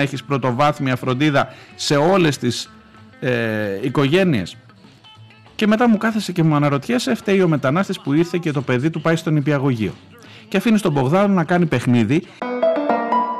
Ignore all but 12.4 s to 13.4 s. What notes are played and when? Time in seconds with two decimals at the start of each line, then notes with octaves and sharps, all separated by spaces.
12.42 B3
12.62 E5
12.76 D4
12.89 A#3
13.12 B5